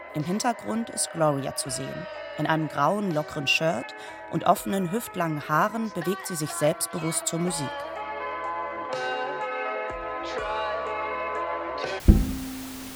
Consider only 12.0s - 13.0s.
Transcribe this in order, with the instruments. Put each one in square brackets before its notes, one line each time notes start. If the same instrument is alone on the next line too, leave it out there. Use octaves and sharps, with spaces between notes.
[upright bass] C4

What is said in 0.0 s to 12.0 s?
Im Hintergrund ist Gloria zu sehen. In einem grauen, lockeren Shirt und offenen, hüftlangen Haaren bewegt sie sich selbstbewusst zur Musik.